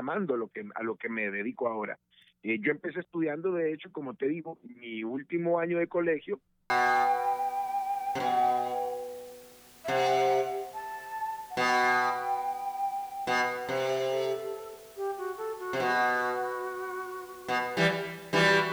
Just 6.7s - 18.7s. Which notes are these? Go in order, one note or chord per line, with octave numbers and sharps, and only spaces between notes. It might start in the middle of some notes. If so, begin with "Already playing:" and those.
Already playing: B2 G5
C3
B2
E5
C3 F#5
A5
F#5
B2 G5
B2
C3
A4
G4
F#4
A4
F#4
C3
B2 F#4
B2
E3 G3
E3 G3 F#4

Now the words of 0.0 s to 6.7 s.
amando lo que, a lo que me dedico ahora. Eh, yo empecé estudiando, de hecho, como te digo, mi último año de colegio